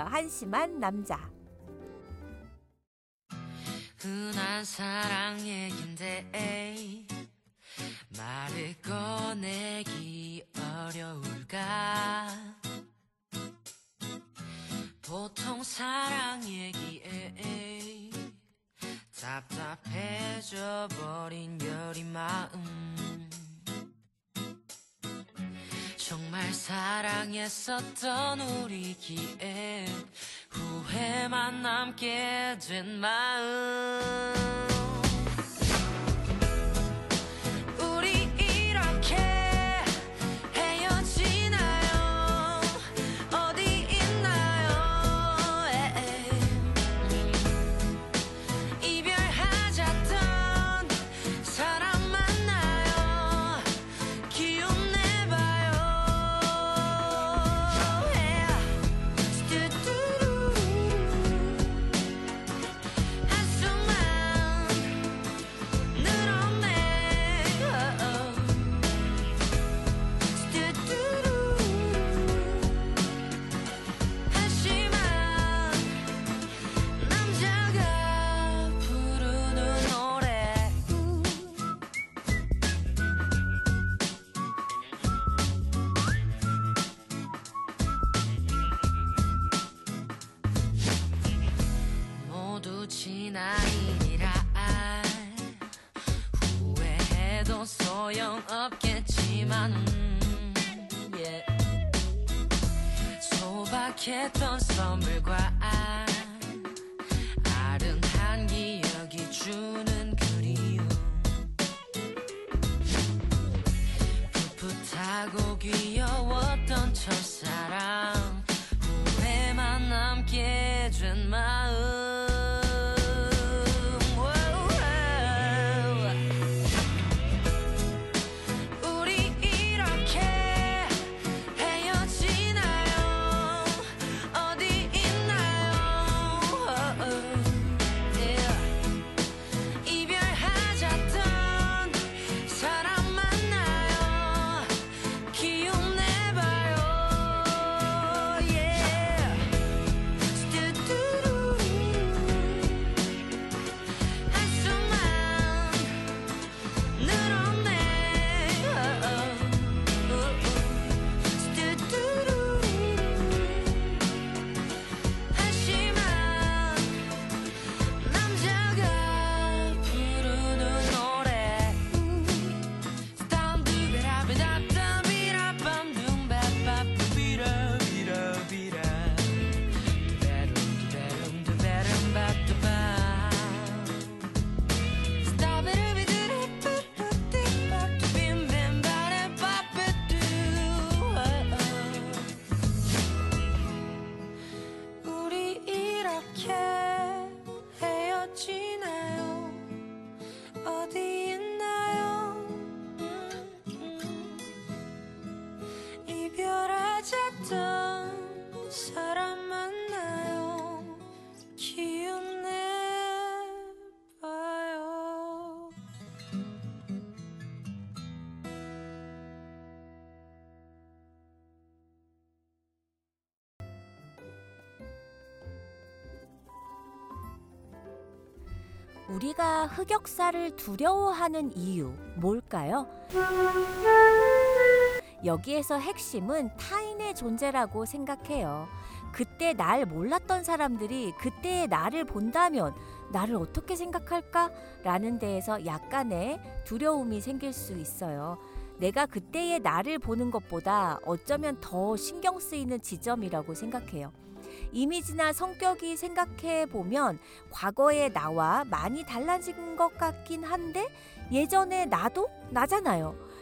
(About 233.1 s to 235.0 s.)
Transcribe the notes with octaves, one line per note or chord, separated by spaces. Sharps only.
F#4
F#4
A4
C5
B4